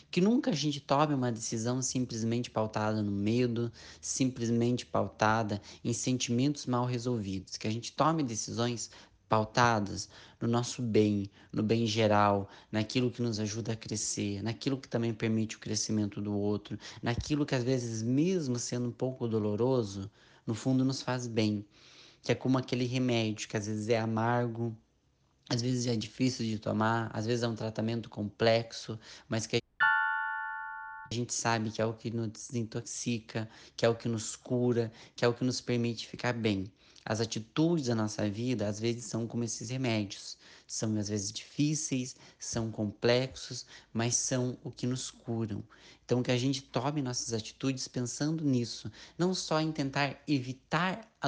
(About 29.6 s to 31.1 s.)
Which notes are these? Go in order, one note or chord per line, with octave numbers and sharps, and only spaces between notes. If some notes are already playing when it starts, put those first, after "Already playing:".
A5 C#6 F6 F#6 A6